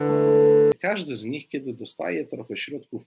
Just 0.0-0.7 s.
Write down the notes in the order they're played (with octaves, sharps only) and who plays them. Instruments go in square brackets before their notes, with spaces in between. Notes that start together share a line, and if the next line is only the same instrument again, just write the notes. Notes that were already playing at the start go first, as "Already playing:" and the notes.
Already playing: [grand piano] D3 [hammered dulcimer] E4 B4
[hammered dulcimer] A3
E4
B4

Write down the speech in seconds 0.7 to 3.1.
każdy z nich, kiedy dostaje trochę środków